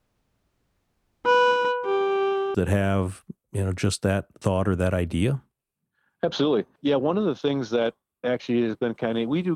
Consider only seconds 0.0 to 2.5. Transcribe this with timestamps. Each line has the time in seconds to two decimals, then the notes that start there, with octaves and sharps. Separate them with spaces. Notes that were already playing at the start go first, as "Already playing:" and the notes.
1.26 B4
1.85 G4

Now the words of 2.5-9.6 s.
that have you know just that thought or that idea? Absolutely, yeah. One of the things that actually has been kind of we do